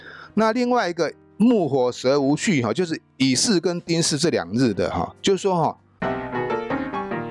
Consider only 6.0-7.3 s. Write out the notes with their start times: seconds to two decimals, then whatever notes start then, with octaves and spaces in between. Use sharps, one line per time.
6.02 B1 C3 G4 E5 F#5 E6
6.32 B2 D#3 B3 F#4 G#4
6.50 A#3 F4 A4 D5
6.70 D#2 C4 C#4 D#4 D#5
6.93 G3 G#5 C#6
7.11 A#2 D#3 A#3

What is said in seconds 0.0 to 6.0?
那另外一个木火蛇无序哈，就是乙巳跟丁巳这两日的哈，就是说哈